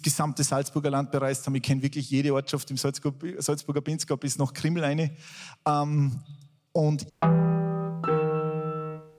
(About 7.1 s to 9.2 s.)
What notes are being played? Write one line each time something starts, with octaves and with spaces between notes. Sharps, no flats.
E3 G3 D#6
D#3 E6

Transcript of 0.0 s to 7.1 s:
gesamte Salzburger Land bereist haben. Ich kenne wirklich jede Ortschaft im Salzburger Pinzgau bis nach Krimmel eine. Ähm, und